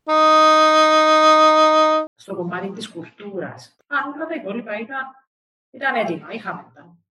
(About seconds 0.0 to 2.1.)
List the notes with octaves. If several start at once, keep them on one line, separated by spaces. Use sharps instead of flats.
D#4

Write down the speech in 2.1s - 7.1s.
Στο κομμάτι της κουλτούρας. Αν όλα τα υπόλοιπα ήταν, ήταν έτοιμα, είχαμε τα.